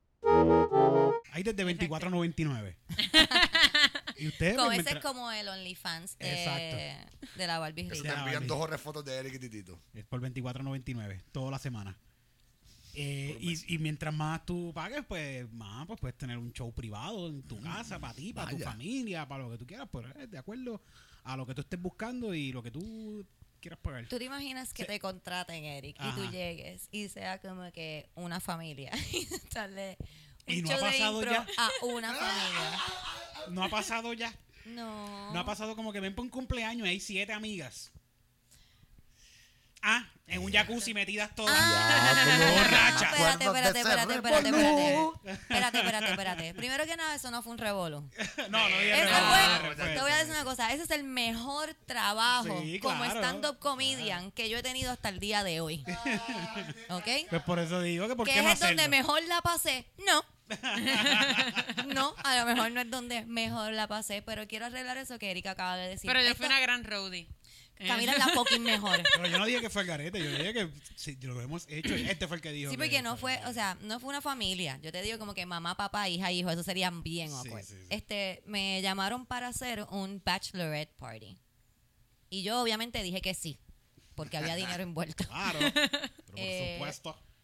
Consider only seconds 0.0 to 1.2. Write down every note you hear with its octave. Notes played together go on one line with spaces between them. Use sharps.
E2 G#4 A#4
G#4 A#4
C#3 E3 G4 A4
G#4 A#4
A#4